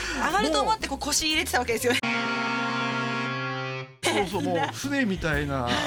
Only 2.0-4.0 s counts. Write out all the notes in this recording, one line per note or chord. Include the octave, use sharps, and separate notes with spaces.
C3 A#3 C#4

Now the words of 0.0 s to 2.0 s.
上がると思ってこう腰入れてたわけですよね。